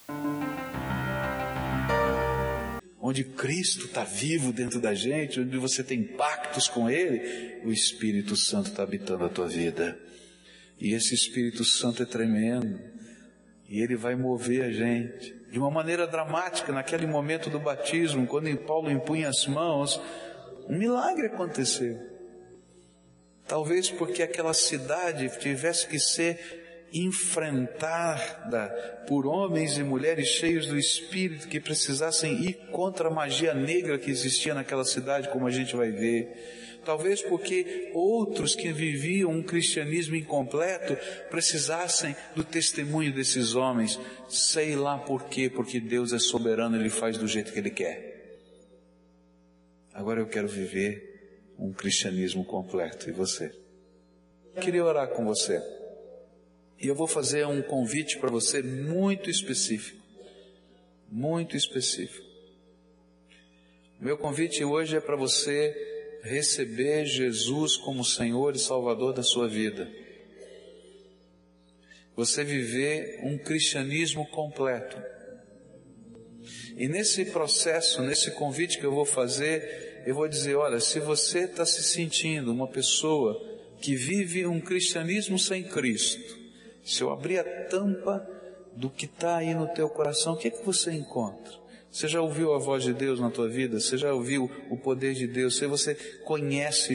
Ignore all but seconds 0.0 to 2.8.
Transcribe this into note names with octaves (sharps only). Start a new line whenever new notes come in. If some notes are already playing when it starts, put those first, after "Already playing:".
D3
D3
C4
C4
C2
C2
G3
C4
C4
C2
C3
G3 A#4 D5
C2
C2
G3
A#3